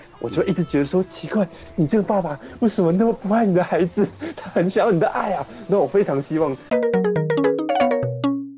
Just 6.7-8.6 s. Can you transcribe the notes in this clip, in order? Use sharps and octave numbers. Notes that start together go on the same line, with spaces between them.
A#3 B4 D#5
A#4
F#3 A#4
G#4
D#3 A#4
A#4
C#4
G#4 B4
D#4
C#5 F5
F#5
B3 C#5 F5
A#4 C#5
B2
C#4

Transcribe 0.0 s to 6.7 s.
我就一直觉得说奇怪，你这个爸爸为什么那么不爱你的孩子？他很想要你的爱啊！那我非常希望